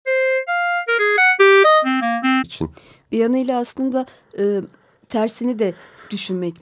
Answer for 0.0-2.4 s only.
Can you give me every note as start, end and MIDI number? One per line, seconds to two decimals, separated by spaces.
0.07 0.39 72
0.48 0.80 77
0.88 0.96 70
0.99 1.17 68
1.18 1.32 78
1.40 1.64 67
1.64 1.79 75
1.85 1.98 60
2.02 2.18 58
2.23 2.41 60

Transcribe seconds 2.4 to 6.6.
için. Bir yanıyla aslında e, tersini de düşünmek